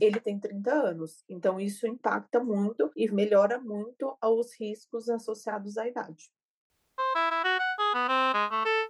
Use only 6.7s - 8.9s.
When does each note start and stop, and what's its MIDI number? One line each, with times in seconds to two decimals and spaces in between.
6.98 7.13 72
7.15 7.29 64
7.31 7.40 64
7.44 7.56 66
7.59 7.73 78
7.79 7.92 68
7.94 8.07 59
8.08 8.32 60
8.34 8.45 56
8.51 8.63 57
8.65 8.82 69